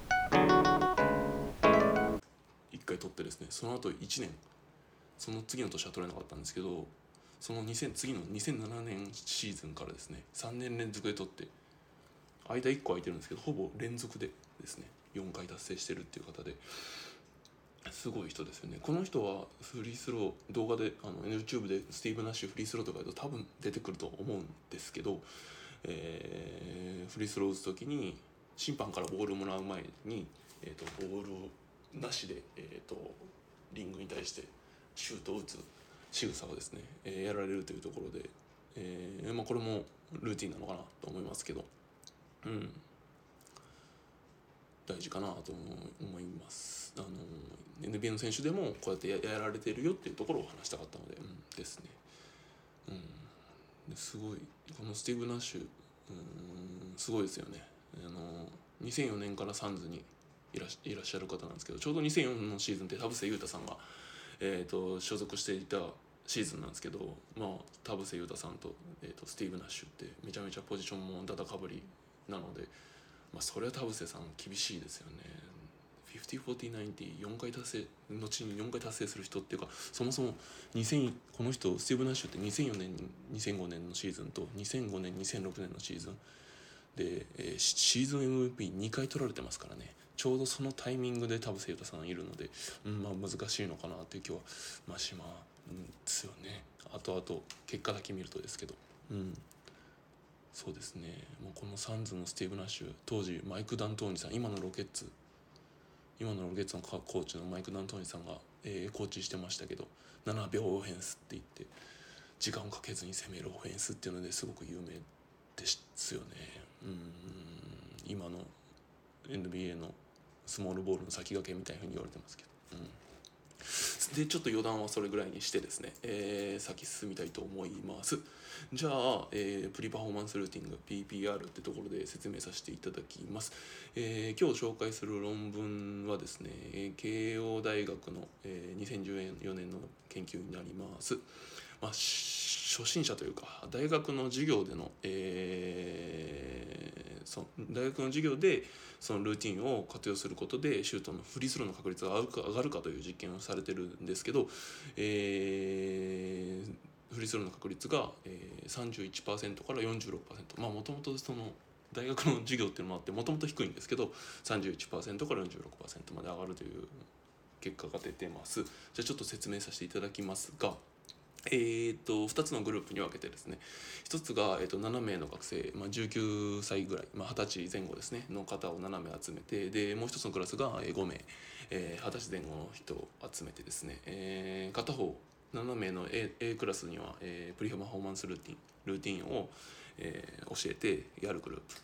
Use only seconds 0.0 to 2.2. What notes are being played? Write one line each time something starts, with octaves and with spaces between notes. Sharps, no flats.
F#5
E2 D3 F#3 G#4
F#4
F#4
F#4
D2 C#3 G#3 B4
A2 E3 G#3 C#4 E4 C#5
E5
D5
F#5